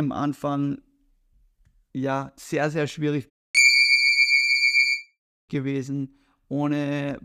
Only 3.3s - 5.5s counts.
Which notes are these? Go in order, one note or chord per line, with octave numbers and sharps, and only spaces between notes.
C#7 D7